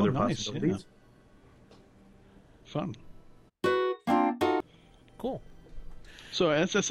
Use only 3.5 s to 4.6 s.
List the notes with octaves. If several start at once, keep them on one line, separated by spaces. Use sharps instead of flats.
F#4 B4
A#3 C4 D4 F4
D#4 F4 F#4 A4